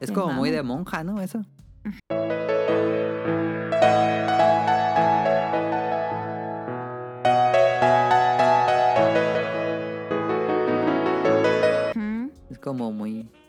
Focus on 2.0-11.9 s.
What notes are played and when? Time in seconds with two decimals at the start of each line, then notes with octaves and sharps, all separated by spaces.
2.10 A2 E3 C#5 E5
2.30 B4 D#5
2.49 A4 C#5
2.68 A2 E3 B4 D#5
3.25 A2 E3
3.72 E5
3.82 A2 E3 D#5 F#5
4.28 F#5
4.39 A2 E3 E5 G#5
4.67 F#5 A5
4.96 A2 E3 E5 G#5
5.25 C#5 E5
5.53 A2 E3 B4 D#5
5.72 F#5 A5
5.91 E5 G#5
6.11 A2 E3
6.68 B2
7.25 B2 D#5 F#5
7.54 C#5 E5
7.82 B2 E5 G#5
8.11 F#5 A5
8.39 B2 E5 G#5
8.68 D#5 F#5
8.96 A2 E3 C#5 E5
9.15 B4 D#5
9.35 B4 D#5
9.54 A2 E3
10.11 A2 E3 G#4 B4
10.29 F#4 A4
10.48 D#4 F#4
10.67 A2 E3 B3 D#4
10.82 D#4
10.87 C#4 E4
11.06 F#4 A4
11.25 A2 E3 A4 C#5
11.44 B4 D#5
11.63 B4 D#5